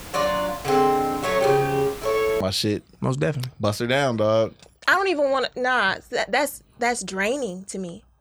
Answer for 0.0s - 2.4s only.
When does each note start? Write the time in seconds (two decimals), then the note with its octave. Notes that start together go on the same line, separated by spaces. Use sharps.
0.14 F#3 D4 F4 D5
0.65 D3 G#3 C4
1.23 F#3 A3 C#4 C#5
1.41 C#3 F3 G4
2.01 E4 A4 C#5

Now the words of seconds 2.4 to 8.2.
about shit. Most definitely. Bust her down, dog. I don't even want to. Nah, that, that's that's draining to me.